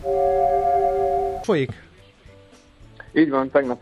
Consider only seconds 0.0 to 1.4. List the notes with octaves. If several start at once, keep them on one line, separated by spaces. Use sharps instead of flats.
G4 C#5 F5 F#5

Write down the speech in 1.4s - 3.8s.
folyik? Így van, tegnap